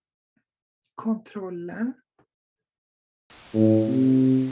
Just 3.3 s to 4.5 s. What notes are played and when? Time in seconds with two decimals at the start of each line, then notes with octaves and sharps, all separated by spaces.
3.54 A2
3.87 C3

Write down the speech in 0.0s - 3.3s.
kontrollen